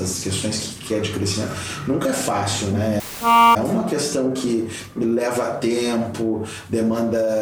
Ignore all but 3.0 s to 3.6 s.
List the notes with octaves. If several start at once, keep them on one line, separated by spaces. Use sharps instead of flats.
A#3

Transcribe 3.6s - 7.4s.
É uma questão que leva tempo demanda